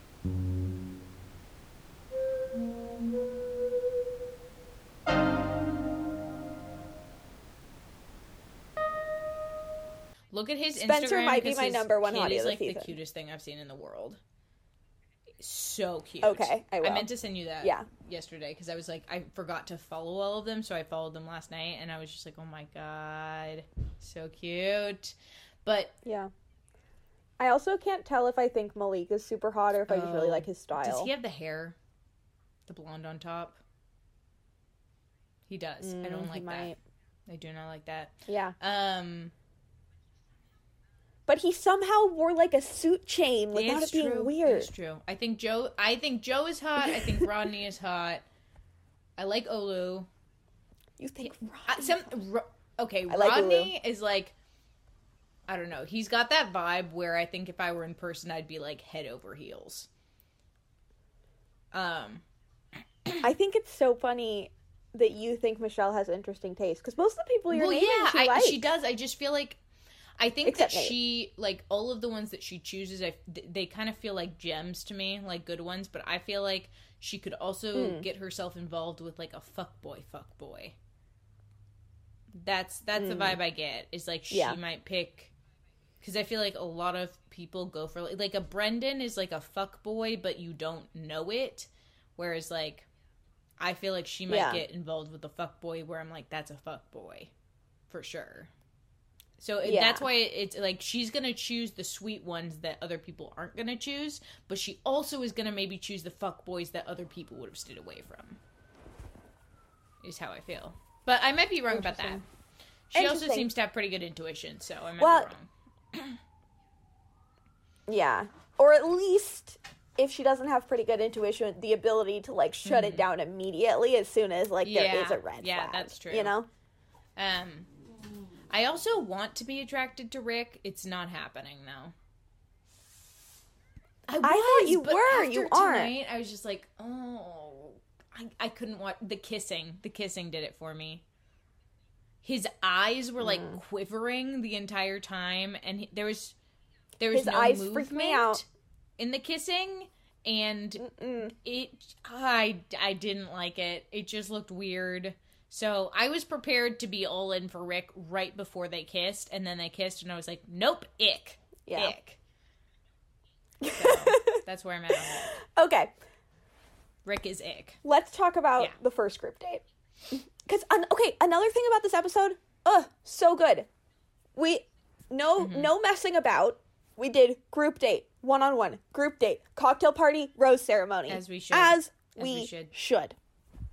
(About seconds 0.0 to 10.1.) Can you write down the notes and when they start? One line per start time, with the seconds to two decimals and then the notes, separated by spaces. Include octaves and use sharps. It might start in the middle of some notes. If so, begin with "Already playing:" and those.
0.25 F#2
2.11 C5
2.54 A#3
3.11 B4
5.06 G1 C4 D4 D#4 D#5 F5
8.77 D#5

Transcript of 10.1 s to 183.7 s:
look at his Spencer Instagram. might be my number one hottie of the like the cutest thing I've seen in the world. So cute. Okay, I will. meant to send you that. Yeah. Yesterday because I was like I forgot to follow all of them, so I followed them last night, and I was just like, oh my god, so cute. But Yeah. I also can't tell if I think Malik is super hot or if I just really Oh, like his style. does he have the hair, the blonde on top? He does. I Mm, don't he like that. I do not like that. Yeah. Um. But he somehow wore like a suit chain without it's it being true. weird. It's true. I think Joe. I think Joe is hot. I think Rodney is hot. I like Olu. You think I, some Ro- okay. I like Rodney is like. I don't know. He's got that vibe where I think if I were in person, I'd be like head over heels. Um. I think it's so funny that you think Michelle has interesting taste because most of the people you're Well, naming yeah, she I, she does. I just feel like I think Except that Nayte. she like all of the ones that she chooses. I they kind of feel like gems to me, like good ones. But I feel like she could also Hmm. get herself involved with like a fuck boy, fuck boy. That's that's the vibe I get. Is like she Hmm. Yeah. might pick because I feel like a lot of people go for like, like a Brendan is like a fuck boy, but you don't know it. Whereas like I feel like she might Yeah. get involved with the fuck boy, where I'm like that's a fuck boy for sure. So it Yeah. that's why it's like she's gonna choose the sweet ones that other people aren't gonna choose, but she also is gonna maybe choose the fuck boys that other people would have stayed away from. Is how I feel, but I might be wrong about that. She also seems to have pretty good intuition, so I might Well- be wrong. Yeah. Or at least if she doesn't have pretty good intuition, the ability to like shut it down immediately as soon as like there Mm-hmm. Yeah. is a red Yeah, flag. that's true. You know? Um, I also want to be attracted to Rick. It's not happening though. I, thought you were, you aren't. Tonight, I was just like, oh, I, I couldn't watch the kissing. The kissing did it for me. His eyes were like Mm. quivering the entire time, and he, there was there was His no eyes movement me out. in the kissing, and it I I didn't like it. It just looked weird. So I was prepared to be all in for Rick right before they kissed, and then they kissed, and I was like, nope, ick, Yeah. ick. So, that's where I'm at. On. Okay. Rick is ick. Let's talk about Yeah. the first group date. Cuz okay, another thing about this episode, ugh, so good. We no Mm-hmm. no messing about. We did group date, one-on-one, group date, cocktail party, rose ceremony. As we should. As, As we, we should. should.